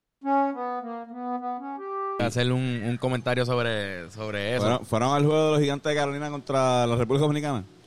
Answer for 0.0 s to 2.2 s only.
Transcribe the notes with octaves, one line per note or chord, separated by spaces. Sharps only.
C#4
B3
A#3
A#3
B3
B3
C#4
G4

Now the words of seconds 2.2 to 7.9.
hacer un, un comentario sobre, sobre eso. ¿Fueron, fueron al juego de los gigantes de Carolina contra la República Dominicana?